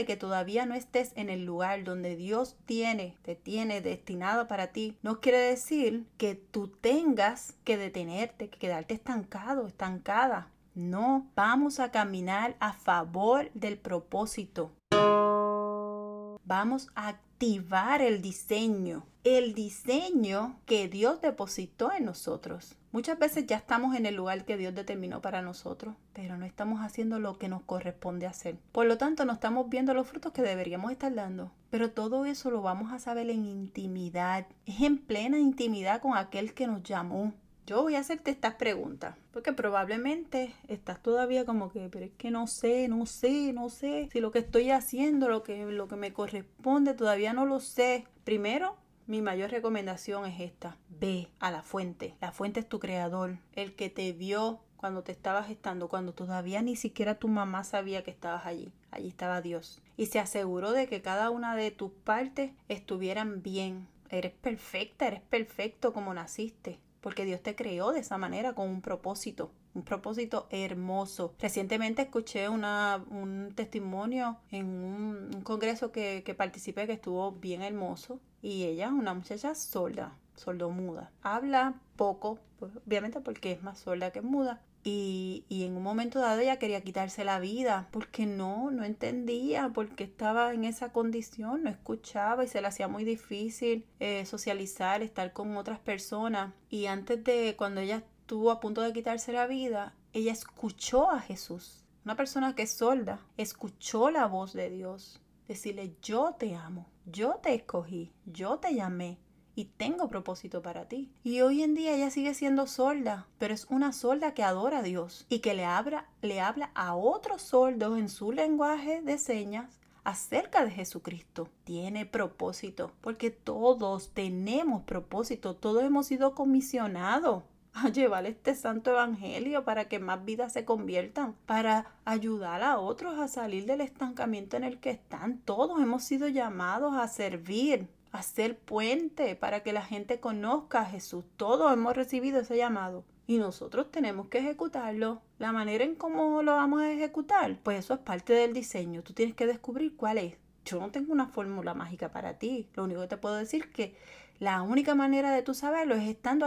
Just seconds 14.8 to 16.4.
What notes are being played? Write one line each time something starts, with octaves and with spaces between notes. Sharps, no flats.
G#3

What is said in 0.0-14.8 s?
que todavía no estés en el lugar donde Dios tiene, te tiene destinado para ti, no quiere decir que tú tengas que detenerte, que quedarte estancado, estancada. No, vamos a caminar a favor del propósito.